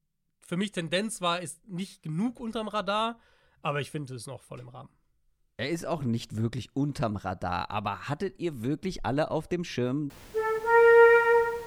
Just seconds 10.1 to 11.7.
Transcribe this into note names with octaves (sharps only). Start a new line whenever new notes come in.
A4
A#4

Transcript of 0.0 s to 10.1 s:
für mich Tendenz war, ist nicht genug unterm Radar. Aber ich finde es noch voll im Rahmen. Er ist auch nicht wirklich unterm Radar, aber hattet ihr wirklich alle auf dem Schirm,